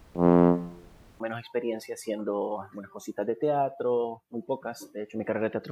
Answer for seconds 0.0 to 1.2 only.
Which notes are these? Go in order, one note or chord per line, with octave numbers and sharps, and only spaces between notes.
F2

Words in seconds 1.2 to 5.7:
menos experiencia haciendo algunas cositas de teatro, muy pocas, de hecho mi carrera de teatro